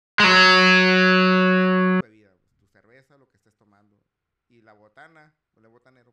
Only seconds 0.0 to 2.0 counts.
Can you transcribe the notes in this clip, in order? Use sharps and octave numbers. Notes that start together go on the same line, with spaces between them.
G#3
F#3